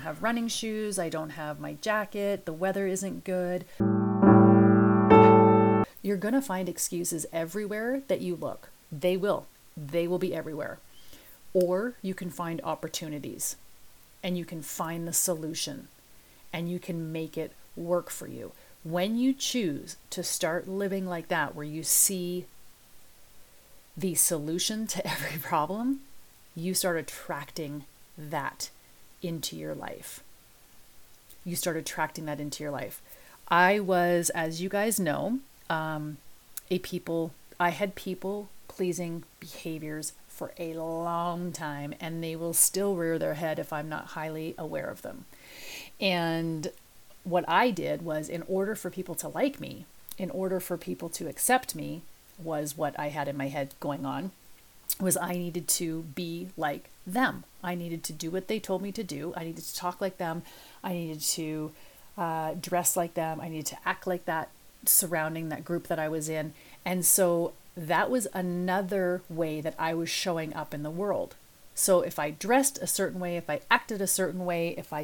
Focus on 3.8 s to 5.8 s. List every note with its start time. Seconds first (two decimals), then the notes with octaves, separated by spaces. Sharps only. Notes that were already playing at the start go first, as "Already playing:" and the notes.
Already playing: A2 G3
4.22 A2 G3
5.10 A2 G3 A4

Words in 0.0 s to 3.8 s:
have running shoes, I don't have my jacket, the weather isn't good,